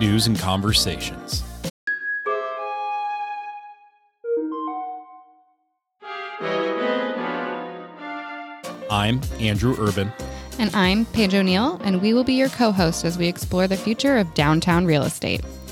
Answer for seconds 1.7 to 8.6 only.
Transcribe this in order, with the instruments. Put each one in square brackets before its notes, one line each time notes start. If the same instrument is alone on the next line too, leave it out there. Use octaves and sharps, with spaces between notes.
[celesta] G#6
[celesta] G#4 D6 [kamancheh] C5 E5
[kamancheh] G#5
[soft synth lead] A#4
D#4
C6
F#5
[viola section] G4 G#4 F5
E3 F#3 G3 C#5 D#5 G#5
A3 B3 C4 G#4 B4 D#5
F3 G#3 B3 D4 F#4 C#5
D#4
D4 F5